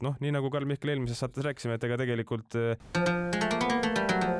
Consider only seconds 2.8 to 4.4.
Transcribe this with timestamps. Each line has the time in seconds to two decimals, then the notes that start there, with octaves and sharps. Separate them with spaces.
2.95 F3
3.06 F3
3.33 G#3
3.41 A3
3.51 A#3
3.61 B3
3.70 A#3
3.83 A3
3.96 G3
4.09 F#3
4.21 F3